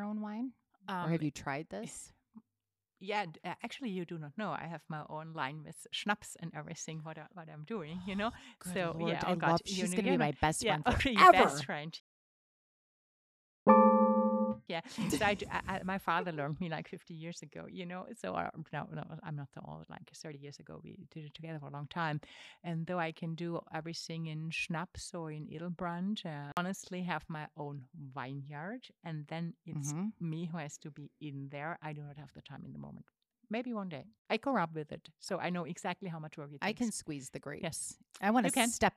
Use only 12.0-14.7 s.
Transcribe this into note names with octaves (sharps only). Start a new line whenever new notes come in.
G#3 A3 C5 A5 D6